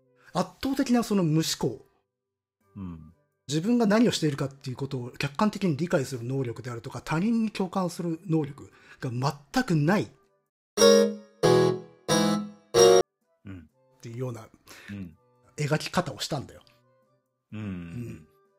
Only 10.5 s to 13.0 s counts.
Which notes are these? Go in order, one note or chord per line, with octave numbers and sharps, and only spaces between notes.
G#3 D#4 A#4 C#5
E2 B2 G#3
G#2 E3 B3 E4
A#2 F#3 A#3 D#4 A#4